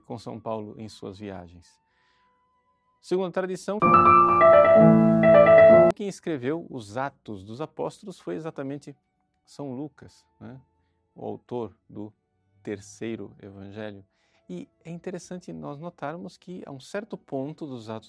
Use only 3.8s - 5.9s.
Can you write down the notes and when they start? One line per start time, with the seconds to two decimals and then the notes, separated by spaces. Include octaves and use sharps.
3.82 A#2 F3 D6
3.94 E6
4.06 D6
4.29 D6
4.41 E5
4.53 D5
4.65 E5
4.76 A2 E3
5.23 E5
5.34 D5
5.46 E5
5.58 E5
5.69 A#2 F3